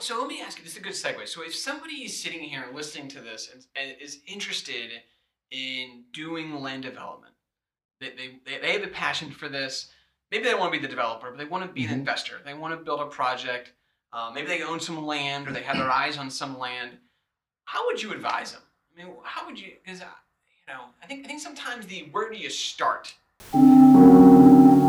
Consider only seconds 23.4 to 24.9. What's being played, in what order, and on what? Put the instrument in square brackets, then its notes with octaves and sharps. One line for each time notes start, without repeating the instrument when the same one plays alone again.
[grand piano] D3 [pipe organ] C4
[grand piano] F#3 A#3 C#4 F#4
D3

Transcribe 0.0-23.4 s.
So let me ask you. This is a good segue. So if somebody is sitting here listening to this and, and is interested in doing land development, they, they, they, have a passion for this. Maybe they want to be the developer, but they want to be Mhm. an investor. They want to build a project. Uh, maybe they own some land or they have their eyes on some land. How would you advise them? I mean, how would you? Because you know, I think I think sometimes the where do you start